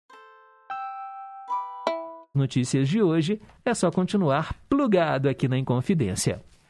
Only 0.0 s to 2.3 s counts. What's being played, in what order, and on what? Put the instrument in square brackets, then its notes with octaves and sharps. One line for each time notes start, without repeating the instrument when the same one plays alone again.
[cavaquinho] A4 C5
[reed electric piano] G5 E6
[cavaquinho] B4 B5 D6
[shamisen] E4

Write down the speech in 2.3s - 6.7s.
notícias de hoje é só continuar plugado aqui na Inconfidência.